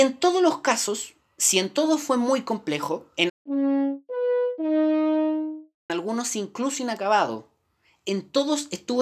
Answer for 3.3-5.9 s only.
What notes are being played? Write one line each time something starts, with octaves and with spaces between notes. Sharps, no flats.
C#4
B4
D#4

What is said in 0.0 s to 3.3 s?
en todos los casos, si en todos fue muy complejo, en